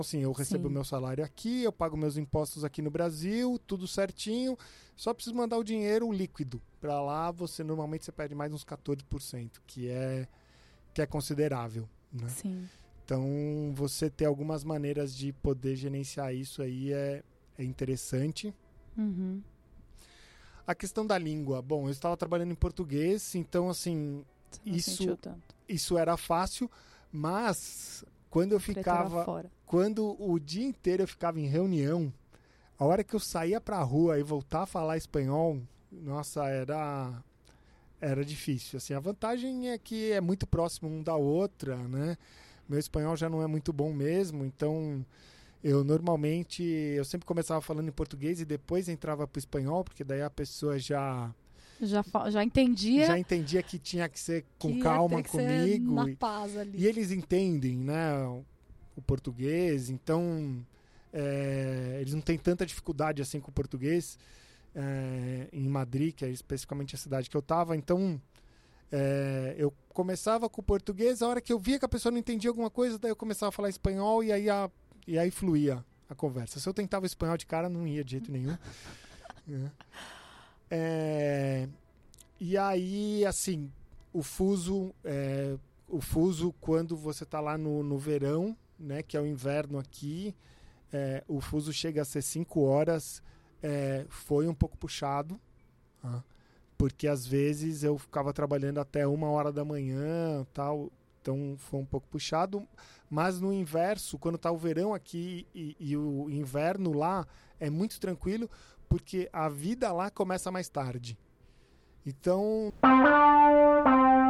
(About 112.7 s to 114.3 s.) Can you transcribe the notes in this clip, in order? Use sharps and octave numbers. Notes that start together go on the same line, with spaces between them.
C4
D4
C4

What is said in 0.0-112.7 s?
assim, eu recebo Sim. meu salário aqui, eu pago meus impostos aqui no Brasil, tudo certinho, só preciso mandar o dinheiro líquido. Para lá, você normalmente você perde mais uns 14%, que é, que é considerável. Né? Sim. Então, você ter algumas maneiras de poder gerenciar isso aí é, é interessante. Uhum. A questão da língua. Bom, eu estava trabalhando em português, então, assim, Isso- isso era fácil, mas quando eu ficava. Quando o dia inteiro eu ficava em reunião, a hora que eu saía pra rua e voltar a falar espanhol, nossa, era. Era difícil. Assim, a vantagem é que é muito próximo um da outra, né? Meu espanhol já não é muito bom mesmo, então eu normalmente eu sempre começava falando em português e depois entrava pro espanhol, porque daí a pessoa já Já, já entendia já entendia que tinha que ser com que calma comigo na e, paz ali. e eles entendem, né, o, português, então é, eles não têm tanta dificuldade assim com o português é, em Madrid, que é especificamente a cidade que eu estava. Então é, eu começava com o português, a hora que eu via que a pessoa não entendia alguma coisa, daí eu começava a falar espanhol e aí, a, e aí fluía a conversa. Se eu tentava espanhol de cara, não ia de jeito nenhum. né? É, e aí, assim, o fuso, é, o fuso quando você está lá no, no verão, né, que é o inverno aqui, é, o fuso chega a ser 5 horas, é, foi um pouco puxado, tá? porque às vezes eu ficava trabalhando até uma hora da manhã, tal, então foi um pouco puxado. Mas no inverso, quando está o verão aqui e, e o inverno lá, é muito tranquilo, porque a vida lá começa mais tarde. Então,